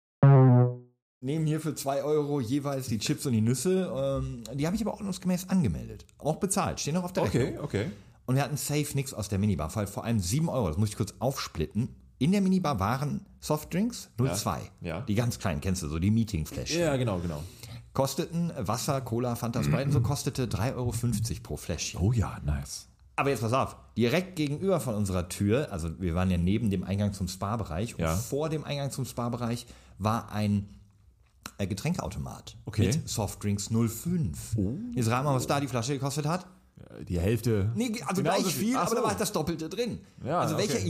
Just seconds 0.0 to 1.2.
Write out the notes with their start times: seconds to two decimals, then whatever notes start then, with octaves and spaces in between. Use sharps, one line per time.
0.23 C#3
0.36 C3
0.49 B2